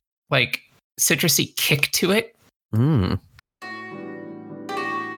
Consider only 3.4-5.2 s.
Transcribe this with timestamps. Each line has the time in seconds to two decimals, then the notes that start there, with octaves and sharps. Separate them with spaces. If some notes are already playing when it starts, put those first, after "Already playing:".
3.62 A2 F#4
3.91 E3 G3 B3 D4
4.20 A2
4.48 E3 G3 B3 D4
4.69 G4
4.77 A2 F#4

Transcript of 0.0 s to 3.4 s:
like citrusy kick to it. Mm, Um,